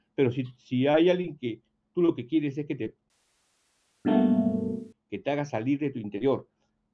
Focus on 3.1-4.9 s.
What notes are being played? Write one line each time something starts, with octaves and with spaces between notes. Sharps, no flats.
G2 B2 F#3 A3 A#3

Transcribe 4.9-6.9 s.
que te haga salir de tu interior,